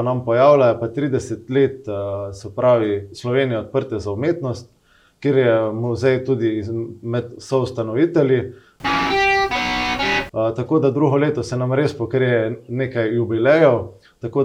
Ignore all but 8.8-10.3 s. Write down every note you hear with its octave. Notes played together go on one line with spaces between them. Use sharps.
C#3 E3
G4
B3 C#5
G3 C#4